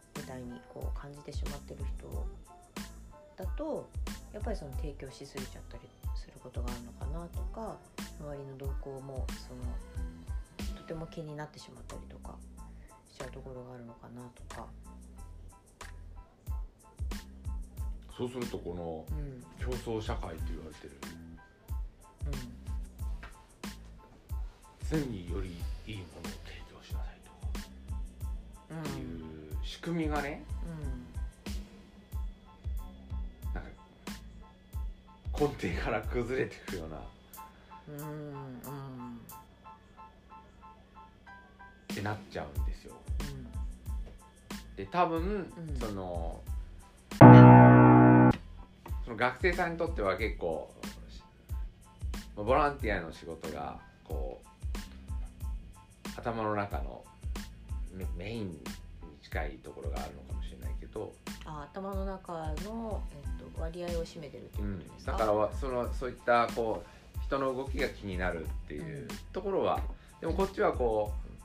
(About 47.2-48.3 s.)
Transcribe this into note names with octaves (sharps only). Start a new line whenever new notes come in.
B1 B2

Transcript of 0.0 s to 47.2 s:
みたいにこう感じてしまってる人だとやっぱりその提供しすぎちゃったりすることがあるのかなとか周りの動向もそのとても気になってしまったりとかしちゃうところがあるのかなとか。そうするとこの競争社会と言われてる、うん、常によりいいものを提供しなさいと、うん、いう仕組みがね、うん、なんか根底から崩れていくような、うん。うん、ってなっちゃうんですよ。で多分、その